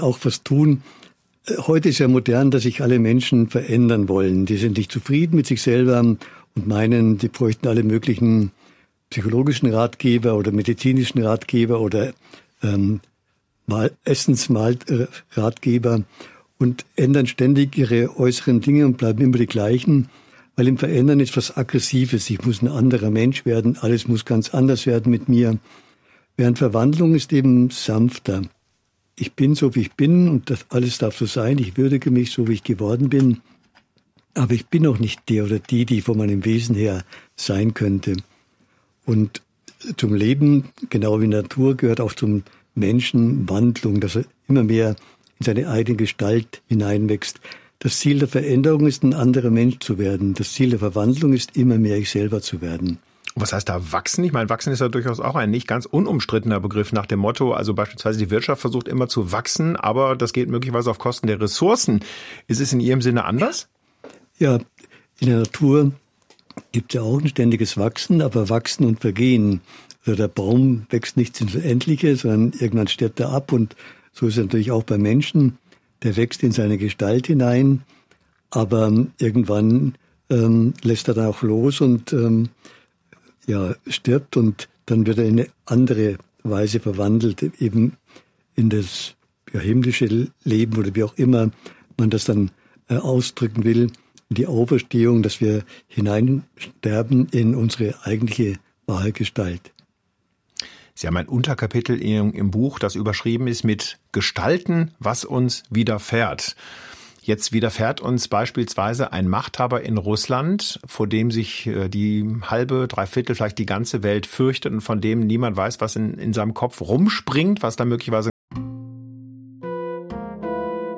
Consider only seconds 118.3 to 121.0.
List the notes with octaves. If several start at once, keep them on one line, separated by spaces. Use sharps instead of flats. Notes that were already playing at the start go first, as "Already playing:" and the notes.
A#2 C4
F3 B4
D2 G#3 A#3
A3 E4 F4 B4